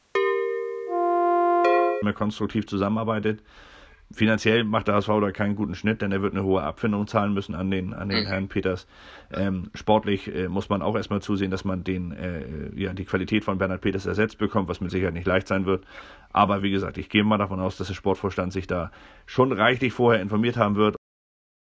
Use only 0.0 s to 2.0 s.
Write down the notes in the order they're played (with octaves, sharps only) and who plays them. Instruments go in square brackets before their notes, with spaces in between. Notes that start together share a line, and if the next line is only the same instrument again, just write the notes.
[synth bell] G4 A#4
[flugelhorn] F4
[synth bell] G#4 C5